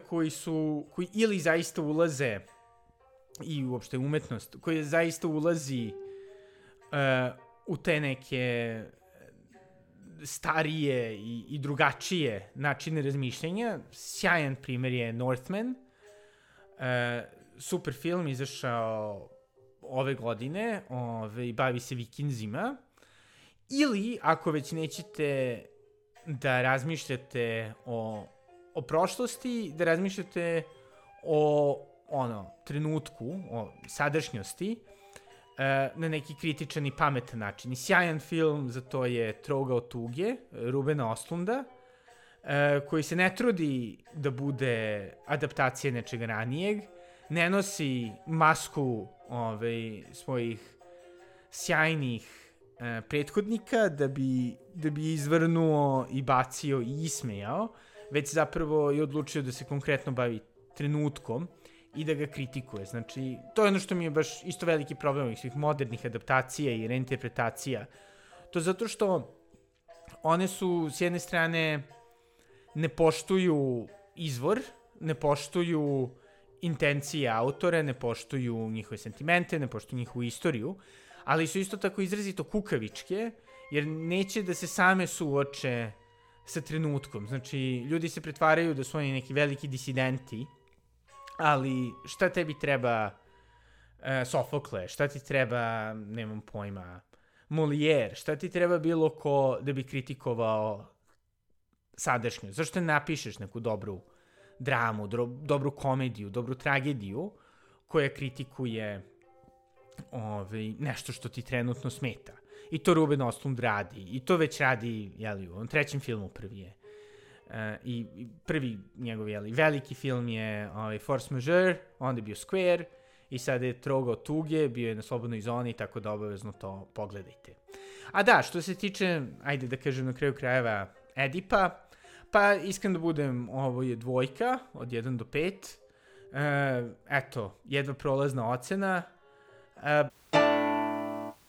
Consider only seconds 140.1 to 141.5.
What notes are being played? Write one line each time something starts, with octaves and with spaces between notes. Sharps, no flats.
A2 A3 D4 D5 A5